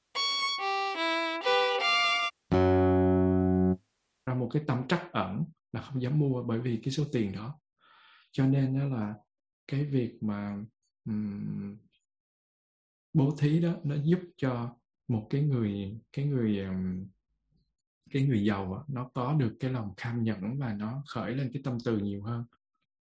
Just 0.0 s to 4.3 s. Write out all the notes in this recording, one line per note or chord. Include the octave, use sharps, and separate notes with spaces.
C#6
G4
E4
G4 B4
F5 D6
F#2 F#3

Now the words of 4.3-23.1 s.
ra một cái tâm trắc ẩn là không dám mua bởi vì cái số tiền đó. Cho nên đó là cái việc mà um, bố thí đó nó giúp cho một cái người cái người um, cái người giàu đó, nó có được cái lòng cam nhẫn và nó khởi lên cái tâm từ nhiều hơn.